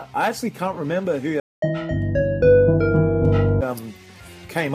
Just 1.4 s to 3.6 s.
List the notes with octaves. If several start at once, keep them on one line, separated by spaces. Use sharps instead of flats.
E3 D#5
G1 D#5
G1 C#5
G1 B4
E3
A#4
E3
G1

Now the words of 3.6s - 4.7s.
um, came